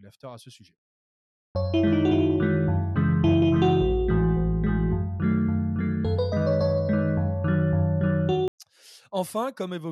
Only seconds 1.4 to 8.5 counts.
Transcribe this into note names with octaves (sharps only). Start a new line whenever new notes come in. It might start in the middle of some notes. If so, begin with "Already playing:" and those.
F#2 C#5
E4
D#3 G#3
D#4
F#4
F#2 E4
D#3 G#3
F#2
C#3 E3 G#3
F#2 E4
E4
C#3 E3 G#3
F#4
A1
A2 E3 G#3
A1
A2 E3 G#3
F#2
D#3 F#3 A3
F#2
D#3 F#3 A3
F#2 A4
B4
D#3 G#3 D#5
C#5
F#2 C#5
D#3 G#3
F#2
D#3 F#3
F#2
D#3 F#3
F#4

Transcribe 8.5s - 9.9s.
Enfin,